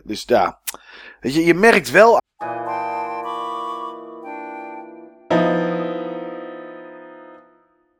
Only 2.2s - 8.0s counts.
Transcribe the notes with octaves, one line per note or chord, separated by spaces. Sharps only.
A#2 E3 D#5 G#5
G5 A5 C6
B5 C#6 D6
D4 G5
F3 B3 D#4 E4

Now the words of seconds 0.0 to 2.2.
Dus ja, Weet je, je merkt wel